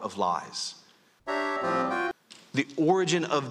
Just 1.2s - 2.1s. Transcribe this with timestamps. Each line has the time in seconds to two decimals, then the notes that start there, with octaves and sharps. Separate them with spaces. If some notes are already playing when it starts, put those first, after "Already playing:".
1.27 D4 G4 C#5 E5 A#5
1.62 A2 F3 G3 C4 F4 G4
1.90 F4 F#4 G5